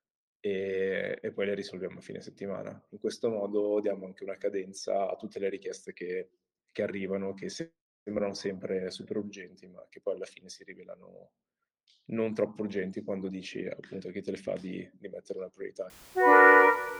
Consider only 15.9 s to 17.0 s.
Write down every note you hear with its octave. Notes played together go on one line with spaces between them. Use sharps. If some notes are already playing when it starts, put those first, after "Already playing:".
D4 F#4 A#4 B4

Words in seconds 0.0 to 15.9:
e, e, poi le risolviamo a fine settimana. In questo modo diamo anche una cadenza a tutte le richieste che, che arrivano, che sembrano sempre super urgenti, ma che poi alla fine si rivelano non troppo urgenti quando dici appunto che te le fa di, di mettere una priorità